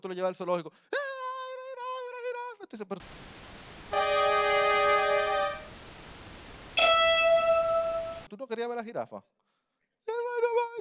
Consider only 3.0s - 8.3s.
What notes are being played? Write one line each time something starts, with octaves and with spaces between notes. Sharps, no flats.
G#4 D5 D#5 G5
E5